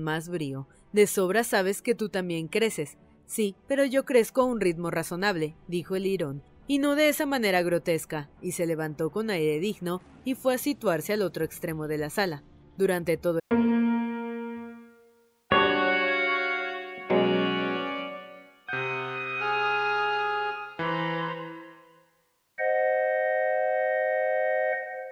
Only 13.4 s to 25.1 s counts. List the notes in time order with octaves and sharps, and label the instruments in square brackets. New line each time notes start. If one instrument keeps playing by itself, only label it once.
[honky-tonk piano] A#3
[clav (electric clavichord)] G3 D4 [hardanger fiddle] F#4 [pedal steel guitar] C#5 [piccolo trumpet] F#5
[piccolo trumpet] F5
[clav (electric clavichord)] B2 F#3 G#3 [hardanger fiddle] C#4 D5 [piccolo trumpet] F#4
[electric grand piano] C3 G6 [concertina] F#5 [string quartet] D#6
[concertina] G#4 F6
[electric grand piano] E3 [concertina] B4 [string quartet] C5 A#5 B5
[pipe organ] C5 D#5 F#5